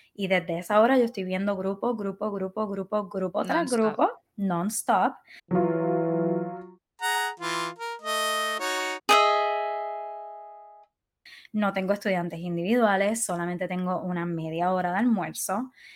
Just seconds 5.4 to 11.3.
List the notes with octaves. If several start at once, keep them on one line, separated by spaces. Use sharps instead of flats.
E3 F#3 F4
G#4 F#5 A#5
E3 F4
A#4
A3 D#5
D#4 F#4 C#5
G#4 D#5 E5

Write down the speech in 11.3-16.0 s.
No tengo estudiantes individuales, solamente tengo una media hora de almuerzo.